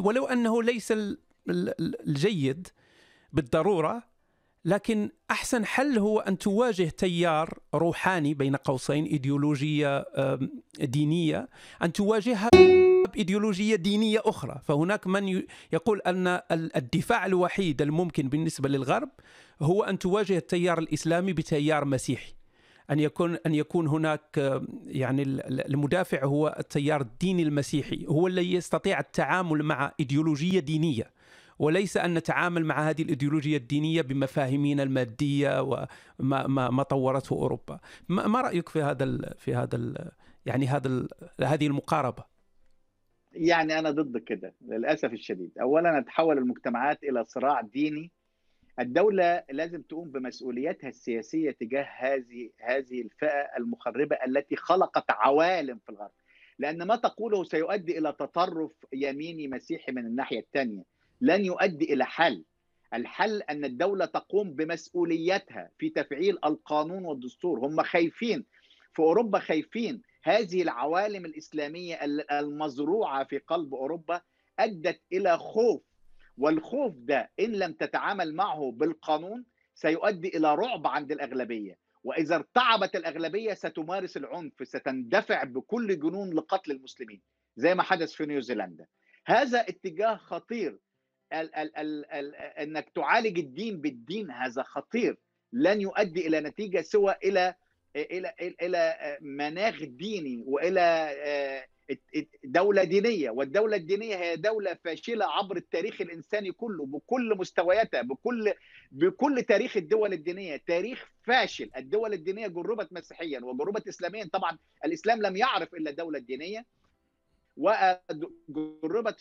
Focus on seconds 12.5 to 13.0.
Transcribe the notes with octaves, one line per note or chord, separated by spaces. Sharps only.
F#4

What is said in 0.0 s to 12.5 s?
ولو أنه ليس الجيد بالضرورة لكن أحسن حل هو أن تواجه تيار روحاني بين قوسين إيديولوجية دينية أن تواجهها